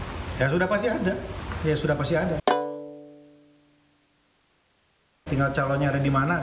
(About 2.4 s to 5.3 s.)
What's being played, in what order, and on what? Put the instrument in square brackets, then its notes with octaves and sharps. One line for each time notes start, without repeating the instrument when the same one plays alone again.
[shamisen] D3 B4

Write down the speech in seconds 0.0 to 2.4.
Ya sudah pasti ada. Ya sudah pasti ada.